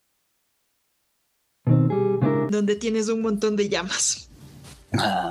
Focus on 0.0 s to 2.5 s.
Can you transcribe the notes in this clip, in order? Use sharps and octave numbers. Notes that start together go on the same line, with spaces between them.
B2 D#3 C4
G3 G#4
C#3 G#3 B3 D4 E4 A#4